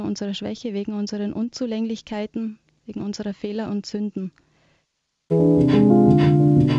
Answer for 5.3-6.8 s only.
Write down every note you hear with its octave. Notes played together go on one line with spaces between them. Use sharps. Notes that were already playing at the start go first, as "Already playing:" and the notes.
Already playing: E3 G#4
D4
C3
G#3
F4
D3
D3
D4
B2